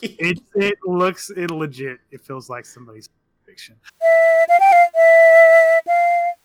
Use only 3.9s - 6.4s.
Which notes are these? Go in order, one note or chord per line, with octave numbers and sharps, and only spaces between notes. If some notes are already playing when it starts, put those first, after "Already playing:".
E5
F5
G5
F5
E5
F5